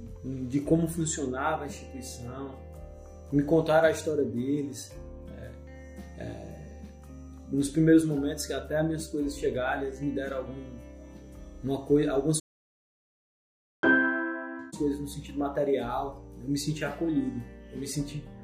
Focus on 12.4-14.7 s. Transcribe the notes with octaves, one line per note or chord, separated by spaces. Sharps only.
C4 E4 G6